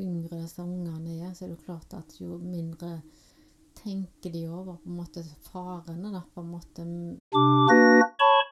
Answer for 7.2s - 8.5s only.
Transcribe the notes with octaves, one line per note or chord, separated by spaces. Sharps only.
C3 D4 D6
A#3 D4 F#4 B4 A#6
C#5 A5 B5 C#6